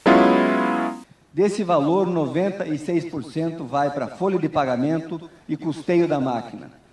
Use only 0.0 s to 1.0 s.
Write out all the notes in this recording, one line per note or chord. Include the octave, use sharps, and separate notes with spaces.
F#3 G#3 B3 C#4 E4 F4